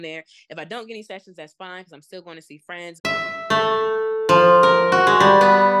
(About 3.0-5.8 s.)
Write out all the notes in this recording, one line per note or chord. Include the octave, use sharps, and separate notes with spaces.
E5
A3
F3
A#4
F#4
G#3
G3
B3